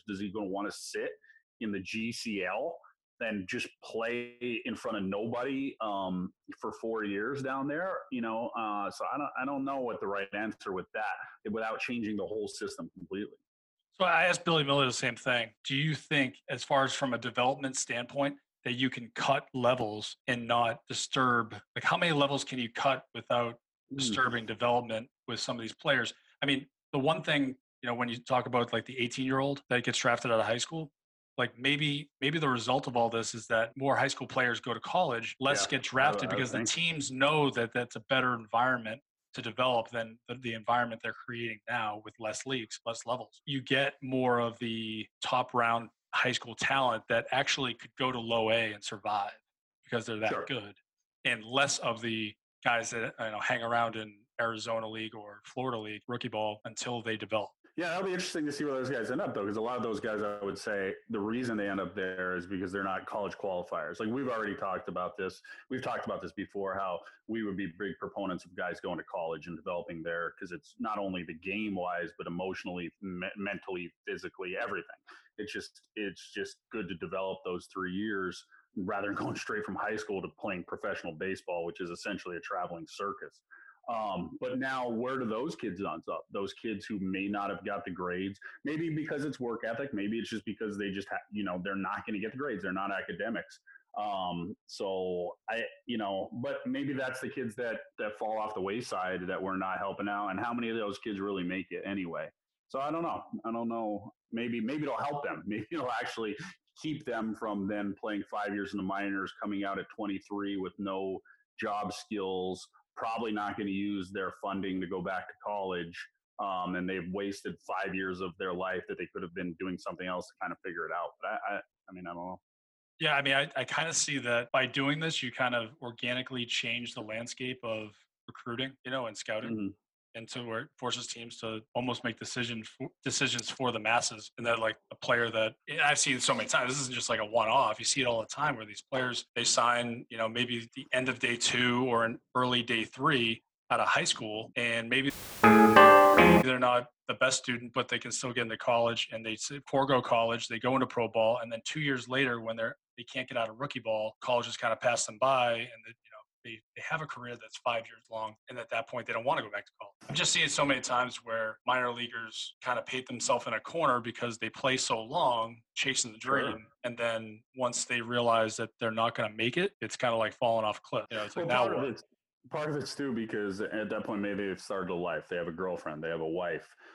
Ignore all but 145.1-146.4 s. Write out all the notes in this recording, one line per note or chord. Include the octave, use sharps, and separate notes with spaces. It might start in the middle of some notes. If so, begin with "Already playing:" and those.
A2 G#4
D4 G4 C5 D5
E2 F3 G#3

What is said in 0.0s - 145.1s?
Does he going to want to sit in the GCL than just play in front of nobody um, for four years down there. You know, uh, so I don't I don't know what the right answer with that without changing the whole system completely. So I asked Billy Mueller the same thing. Do you think, as far as from a development standpoint, that you can cut levels and not disturb? Like, how many levels can you cut without Hmm. disturbing development with some of these players? I mean, the one thing, you know, when you talk about like the 18 year old that gets drafted out of high school, like maybe maybe the result of all this is that more high school players go to college, less Yeah, get drafted because the teams know that that's a better environment to develop than the, the environment they're creating now with less leagues, less levels. You get more of the top round high school talent that actually could go to low A and survive because they're that Sure. good, and less of the guys that you know hang around in Arizona League or Florida League rookie ball until they develop. Yeah, that'll be interesting to see where those guys end up, though, because a lot of those guys, I would say, the reason they end up there is because they're not college qualifiers. Like we've already talked about this. We've talked about this before. How we would be big proponents of guys going to college and developing there because it's not only the game wise, but emotionally, me- mentally, physically, everything. It's just it's just good to develop those three years rather than going straight from high school to playing professional baseball, which is essentially a traveling circus. Um, but now, where do those kids end up? Those kids who may not have got the grades, maybe because it's work ethic, maybe it's just because they just, ha- you know, they're not going to get the grades. They're not academics. Um, so I, you know, but maybe that's the kids that that fall off the wayside that we're not helping out. And how many of those kids really make it anyway? So I don't know. I don't know. Maybe maybe it'll help them. Maybe it'll actually keep them from then playing five years in the minors, coming out at 23 with no job skills, probably not going to use their funding to go back to college. Um, and they've wasted five years of their life that they could have been doing something else to kind of figure it out. But I, I, I mean, I don't know. Yeah, I mean, I, I kind of see that by doing this, you kind of organically change the landscape of recruiting, you know, and scouting. Mhm. And so where it forces teams to almost make decision for, decisions for the masses and that like a player that i've seen so many times. This isn't just like a one-off. You see it all the time where these players they sign you know maybe the end of day two or an early day three out of high school and maybe